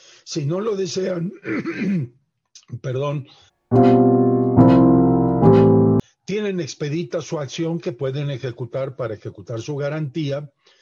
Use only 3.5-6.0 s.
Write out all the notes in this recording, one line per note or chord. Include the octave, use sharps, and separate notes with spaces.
B2 G3 C4 F4
C2 C3 F3 C4 E4
A2 E3 G3 C4 G4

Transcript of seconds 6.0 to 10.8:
tienen expedita su acción que pueden ejecutar para ejecutar su garantía,